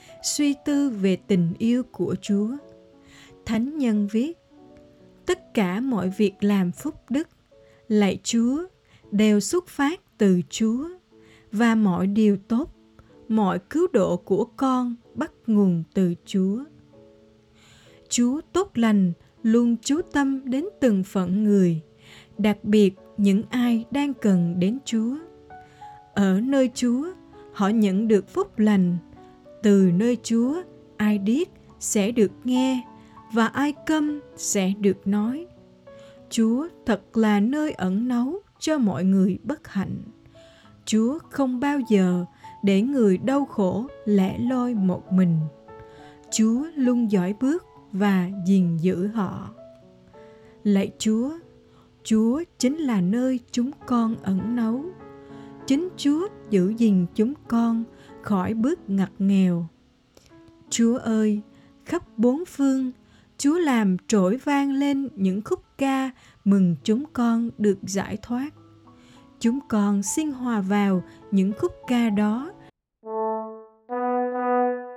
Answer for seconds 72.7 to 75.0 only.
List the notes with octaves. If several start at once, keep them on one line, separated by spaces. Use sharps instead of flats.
A3
B3
B3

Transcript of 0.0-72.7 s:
suy tư về tình yêu của chúa. Thánh nhân viết tất cả mọi việc làm phúc đức. Lạy chúa, đều xuất phát từ chúa, và mọi điều tốt, mọi cứu độ của con bắt nguồn từ chúa. Chúa tốt lành luôn chú tâm đến từng phận người, đặc biệt những ai đang cần đến chúa. Ở nơi chúa, họ nhận được phúc lành. Từ nơi chúa, ai điếc sẽ được nghe và ai câm sẽ được nói. Chúa thật là nơi ẩn náu cho mọi người bất hạnh. Chúa không bao giờ để người đau khổ lẻ loi một mình. Chúa luôn dõi bước và gìn giữ họ. Lạy chúa chúa chính là nơi chúng con ẩn náu. Chính chúa giữ gìn chúng con khỏi bước ngặt nghèo. Chúa ơi, khắp bốn phương chúa làm trỗi vang lên những khúc ca mừng chúng con được giải thoát. Chúng con xin hòa vào những khúc ca đó